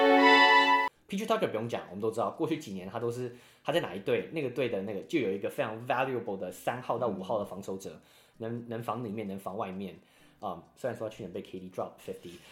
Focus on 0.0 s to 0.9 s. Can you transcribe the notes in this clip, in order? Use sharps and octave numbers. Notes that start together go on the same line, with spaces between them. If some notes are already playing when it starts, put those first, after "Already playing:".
Already playing: C#4 F#4 A4
A5 B5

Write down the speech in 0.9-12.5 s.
PG Tucker 不用讲，我们都知道过去几年他都是他在哪一队，那个队的那个就有一个非常 valuable 的三号到五号的防守者，能能防里面，能防外面。啊、虽然说去年被 KD drop fifty，